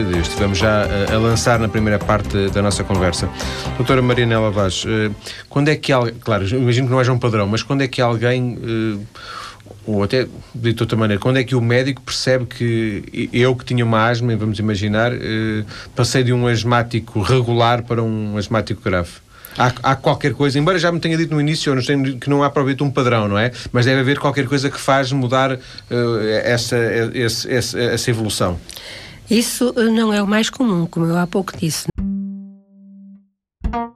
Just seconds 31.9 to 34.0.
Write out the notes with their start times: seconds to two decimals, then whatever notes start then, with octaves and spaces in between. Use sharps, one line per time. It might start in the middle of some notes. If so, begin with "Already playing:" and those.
31.98 G3
33.64 A3
33.73 A#3